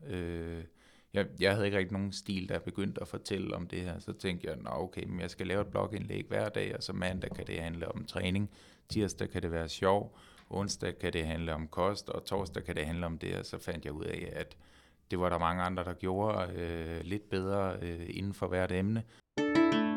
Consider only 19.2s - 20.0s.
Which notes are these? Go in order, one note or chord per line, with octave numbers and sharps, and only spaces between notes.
D4 A4
E4
A3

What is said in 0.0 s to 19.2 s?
Øh, jeg, jeg havde ikke rigtig nogen stil, der begyndte at fortælle om det her. Så tænkte jeg, nå okay, men jeg skal lave et blogindlæg hver dag, og så mandag kan det handle om træning, tirsdag kan det være sjov, onsdag kan det handle om kost, og torsdag kan det handle om det, og så fandt jeg ud af, at det var der mange andre, der gjorde øh, lidt bedre øh, inden for hvert emne.